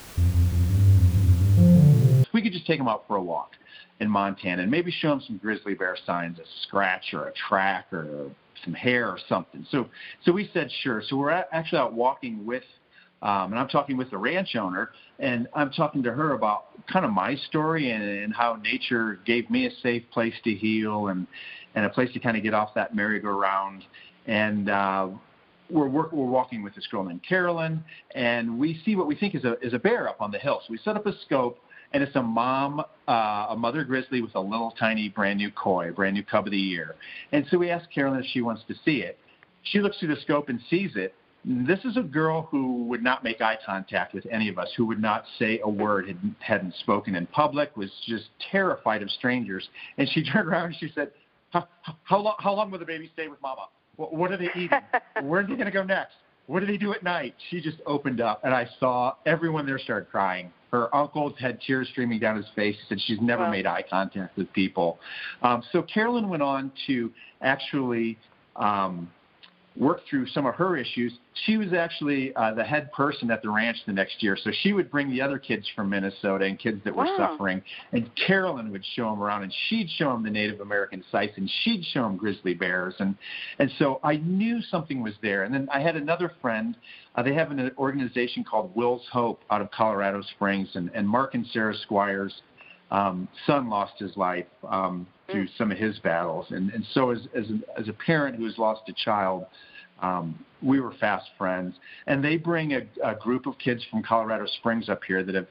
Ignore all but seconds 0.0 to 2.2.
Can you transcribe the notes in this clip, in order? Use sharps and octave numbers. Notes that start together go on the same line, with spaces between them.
F2
F2
F2
G2
F2
G2
F2
G2
F3
D3
A#2
C3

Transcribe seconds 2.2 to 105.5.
If we could just take them out for a walk in Montana and maybe show them some grizzly bear signs, a scratch or a track or some hair or something. So, so we said sure. So we're actually out walking with, um, and I'm talking with the ranch owner, and I'm talking to her about kind of my story and, and how nature gave me a safe place to heal and and a place to kind of get off that merry-go-round. And uh, we're work, we're walking with this girl named Carolyn, and we see what we think is a is a bear up on the hill. So we set up a scope and it's a mom, uh, a mother grizzly with a little tiny brand new COY, brand new cub of the year. And so we asked Carolyn if she wants to see it. She looks through the scope and sees it. This is a girl who would not make eye contact with any of us, who would not say a word, had, hadn't spoken in public, was just terrified of strangers. And she turned around and she said, "How, how long? How long will the baby stay with Mama? What, what are they eating? Where's he going to go next? What do they do at night?" She just opened up, and I saw everyone there start crying her uncle had tears streaming down his face. He said she's never wow. made eye contact with people. Um, so Carolyn went on to actually um, work through some of her issues. She was actually uh, the head person at the ranch the next year, so she would bring the other kids from Minnesota and kids that were wow. suffering, and Carolyn would show them around, and she'd show them the Native American sites, and she'd show them grizzly bears, and and so I knew something was there. And then I had another friend. Uh, they have an organization called Will's Hope out of Colorado Springs, and, and Mark and Sarah Squires. Um, son lost his life um, through mm. some of his battles, and and so as as a, as a parent who has lost a child, um, we were fast friends. And they bring a, a group of kids from Colorado Springs up here that have,